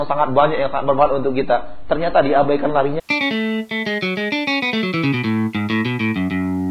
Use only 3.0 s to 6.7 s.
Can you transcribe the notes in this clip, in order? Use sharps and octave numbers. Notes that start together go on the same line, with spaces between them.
D4
C#4
A3
A3
G#3
F#3
G#3
D4
C#4
B3
A3
F#3
E3
C#3
B2
A2
G#2
A2
B2
A2
F#2
F#2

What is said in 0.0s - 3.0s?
sangat banyak yang sangat bermanfaat untuk kita ternyata diabaikan larinya